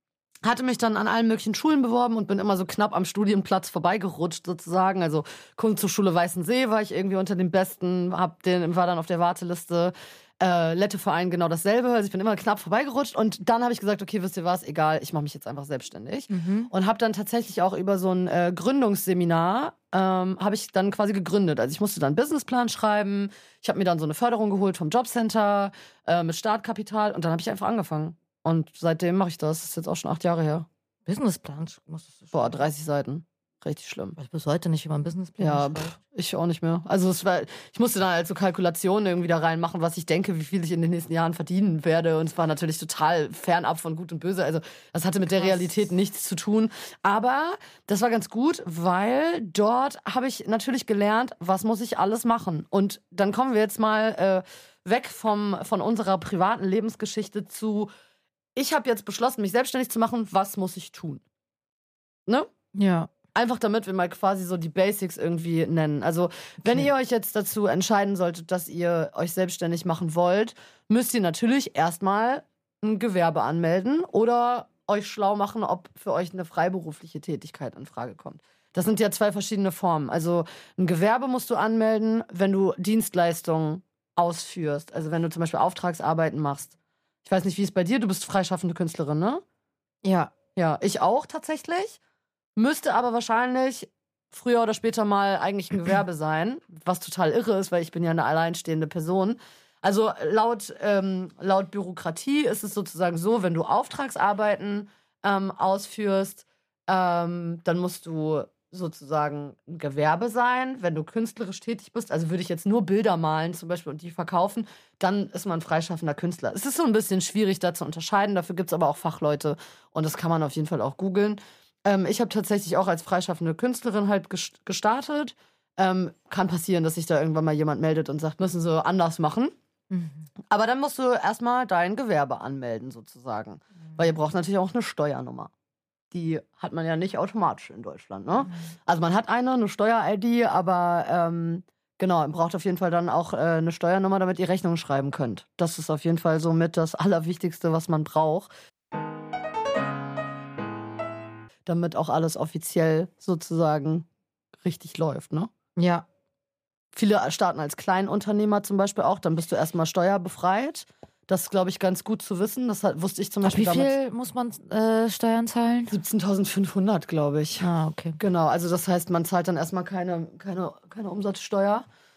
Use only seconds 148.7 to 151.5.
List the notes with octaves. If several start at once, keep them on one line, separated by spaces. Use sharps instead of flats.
D#3 G#3 B3 A5
F#5
D#5
A4
C#5
C#3 G#3 B3 D#5
D#5
A2 G#3 B3
E5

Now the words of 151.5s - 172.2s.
damit auch alles offiziell sozusagen richtig läuft, ne? Ja. Viele starten als Kleinunternehmer zum Beispiel auch, dann bist du erstmal steuerbefreit. Das ist, glaube ich, ganz gut zu wissen. Das hat, wusste ich zum Ab Beispiel wie viel muss man äh, Steuern zahlen? damals. 17.500, glaube ich. Ah, okay. Genau, also das heißt, man zahlt dann erstmal keine, keine, keine Umsatzsteuer.